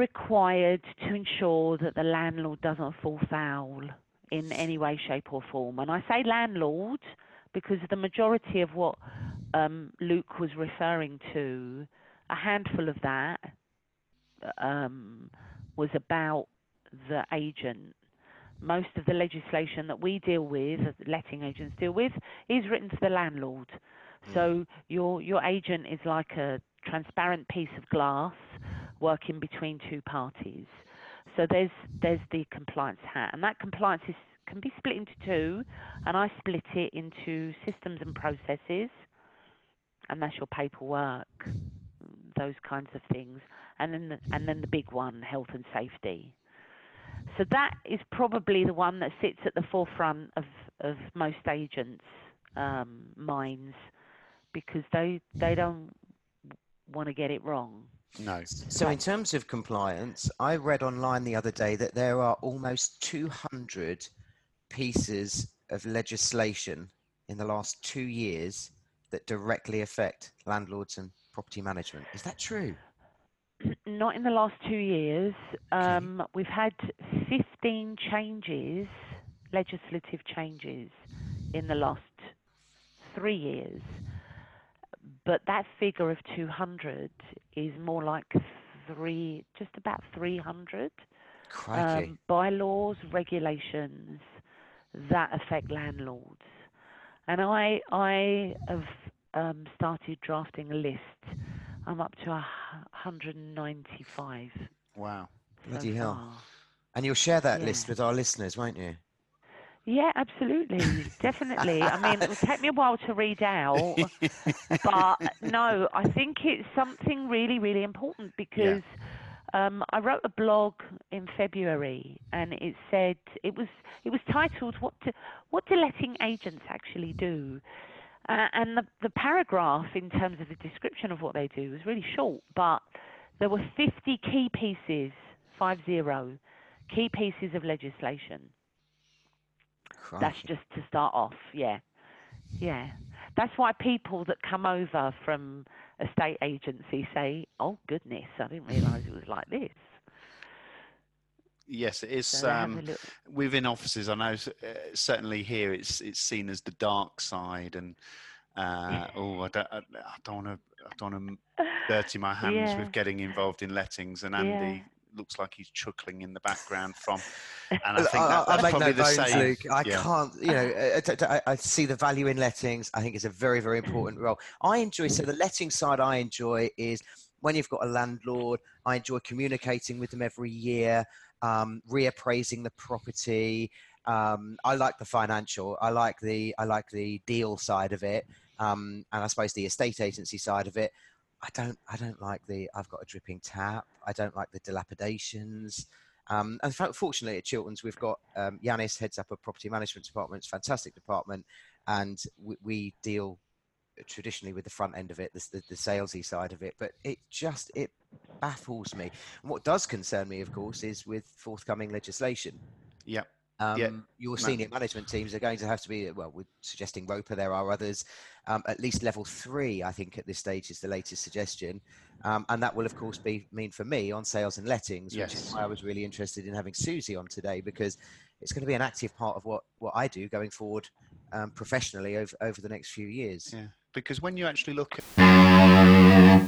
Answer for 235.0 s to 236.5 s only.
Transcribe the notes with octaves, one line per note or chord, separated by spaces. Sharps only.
F#2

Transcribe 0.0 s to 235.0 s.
required to ensure that the landlord doesn't fall foul in any way, shape, or form. And I say landlord because the majority of what um, Luke was referring to, a handful of that um, was about the agent. Most of the legislation that we deal with, letting agents deal with, is written to the landlord. Hmm. So your your agent is like a transparent piece of glass working between two parties. So there's there's the compliance hat, and that compliance is, can be split into two, and I split it into systems and processes, and that's your paperwork, those kinds of things, and then the, and then the big one, health and safety. So that is probably the one that sits at the forefront of, of most agents' um, minds because they they don't want to get it wrong. no, So in terms of compliance, I read online the other day that there are almost 200 pieces of legislation in the last two years that directly affect landlords and property management. Is that true? Not in the last two years. Um, we've had 15 changes, legislative changes, in the last three years. But that figure of 200 is more like three, just about 300 um, bylaws, regulations that affect landlords. And I, I have um, started drafting a list. I'm up to a 195. wow. so Bloody hell. far. and you'll share that yeah. list with our listeners, won't you? Yeah, absolutely, definitely. I mean, it would take me a while to read out, but no, I think it's something really, really important because um, I wrote a blog in February, and it said it was it was titled "What do, What do letting agents actually do?" Uh, and the, the paragraph in terms of the description of what they do was really short, but there were 50 key pieces, five zero, key pieces of legislation. That's just to start off, yeah. Yeah. that's why people that come over from estate agency say, "Oh goodness, I didn't realise it was like this." Yes, it is. So Um, little- within offices, I know uh, certainly here it's it's seen as the dark side, and uh, oh, I don't, I, I don't want to, I don't want to dirty my hands Yeah. with getting involved in lettings. And Andy Yeah. looks like he's chuckling in the background from, and I think I, that, I that's make probably no the bones, same. Luke. I yeah. can't, you know, I t- t- I, I see the value in lettings. I think it's a very, very important role. I enjoy, so the letting side I enjoy is when you've got a landlord, I enjoy communicating with them every year, um, reappraising the property. Um, I like the financial. I like the, I like the deal side of it. Um, and I suppose the estate agency side of it. I don't, I don't like the, I've got a dripping tap. I don't like the dilapidations. Um, and fortunately at Chilton's, we've got um, Yanis heads up a property management department, it's a fantastic department, and we, we deal traditionally with the front end of it, the, the, the salesy side of it. But it just it baffles me. And what does concern me, of course, is with forthcoming legislation. Yeah. Um, Yeah. Your senior management teams are going to have to be, well, we're suggesting RoPA, there are others, um, at least level three, I think, at this stage is the latest suggestion. Um, and that will, of course, be mean for me on sales and lettings, which is why I was really interested in having Susie on today because it's going to be an active part of what, what I do going forward um, professionally over, over the next few years. Yeah, because when you actually look